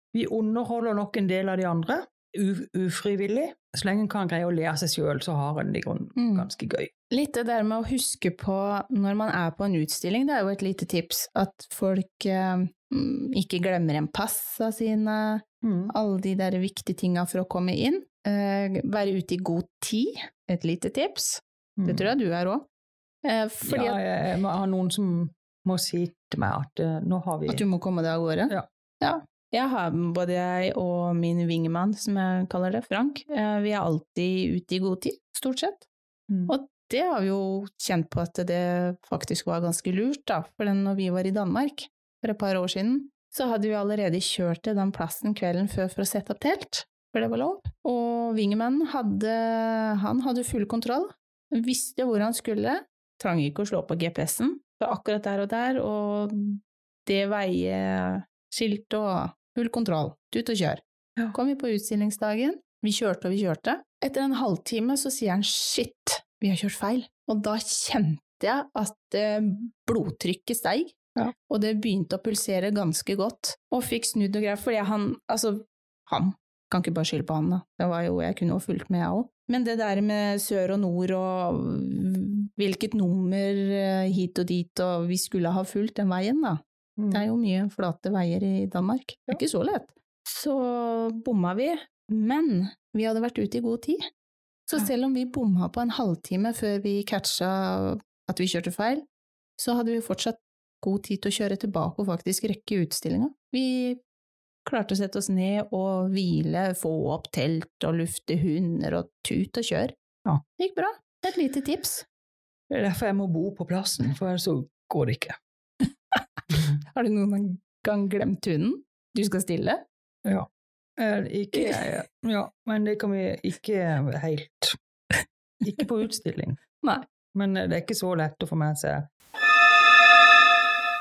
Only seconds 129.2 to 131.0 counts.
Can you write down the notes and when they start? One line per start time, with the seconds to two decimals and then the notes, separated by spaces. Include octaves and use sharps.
129.40 F5 D#6 E6 A6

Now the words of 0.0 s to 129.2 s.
vi underholder nok en del av de andre, u, ufrivillig. Så lenge en kan greie å le av seg sjøl, så har en det i grunnen Mm. ganske gøy. Litt det der med å huske på når man er på en utstilling, det er jo et lite tips. At folk eh, mm, ikke glemmer en pass av sine, Mm. alle de der viktige tinga for å komme inn. Eh, være ute i god tid, et lite tips. Det tror jeg du er òg. Eh, fordi ja, jeg, jeg må ha noen som må si til meg at eh, nå har vi at, du må komme deg av gårde. Ja. Jeg har både jeg og min vingemann, som jeg kaller det, Frank, eh, vi er alltid ute i god tid, stort sett. Mm. Og det har vi jo kjent på at det faktisk var ganske lurt, da. For når vi var i Danmark for et par år siden, så hadde vi allerede kjørt til den plassen kvelden før for å sette opp telt, for det var lov. Og wingmanen hadde, han hadde full kontroll, visste hvor han skulle, trang ikke å slå på GPS-en, var akkurat der og der, og det veieskiltet skilt og full kontroll, tut og kjør. Ja. Kom vi på utstillingsdagen, vi kjørte og vi kjørte. Etter en halvtime så sier han shit, vi har kjørt feil. Og da kjente jeg at eh, blodtrykket steig, Ja. og det begynte å pulsere ganske godt. Og fikk snudd og greier, fordi han, altså, han kan ikke bare skylde på han, da. Det var jo, jeg kunne jo fulgt med, jeg òg. Men det der med sør og nord og hvilket nummer eh, hit og dit, og vi skulle ha fulgt den veien, da. Mm. Det er jo mye flate veier i Danmark. Det er ikke så lett. Så bomma vi, men vi hadde vært ute i god tid. Så selv om vi bomma på en halvtime før vi catcha at vi kjørte feil, så hadde vi fortsatt god tid til å kjøre tilbake og faktisk rekke utstillinga. Vi klarte å sette oss ned og hvile, få opp telt og lufte hunder og tut og kjør. Ja. Det gikk bra. Et lite tips. Det er derfor jeg må bo på plassen, for ellers så går det ikke. Har du noen gang glemt hunden? Du skal stille? Ja. Ikke jeg, ja, men det kan vi ikke helt Ikke på utstilling. Nei. Men det er ikke så lett å få med seg